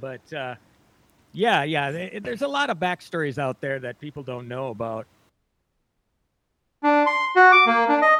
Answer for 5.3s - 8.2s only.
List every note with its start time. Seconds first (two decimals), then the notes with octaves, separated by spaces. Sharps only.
6.83 D4
7.06 C6
7.36 F#4
7.52 D6
7.66 A#3
7.89 D4
8.02 D#5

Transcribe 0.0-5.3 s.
But uh, yeah, yeah, there's a lot of backstories out there that people don't know about.